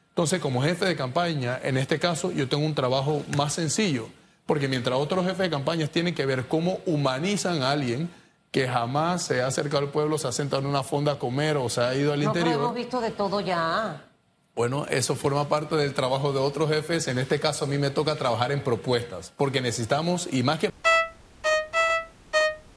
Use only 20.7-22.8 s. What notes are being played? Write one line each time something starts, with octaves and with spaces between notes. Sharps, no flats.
E5
D#5
E5
D#5